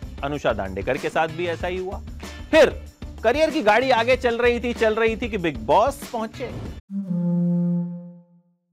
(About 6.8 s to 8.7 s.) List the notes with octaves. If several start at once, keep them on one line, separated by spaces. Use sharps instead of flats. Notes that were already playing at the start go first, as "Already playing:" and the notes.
G3
G3
F3